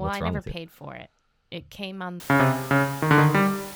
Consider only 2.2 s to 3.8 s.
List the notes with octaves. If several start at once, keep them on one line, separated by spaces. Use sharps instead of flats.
C#3
C3
C#3
D#3
D3
D#3
G3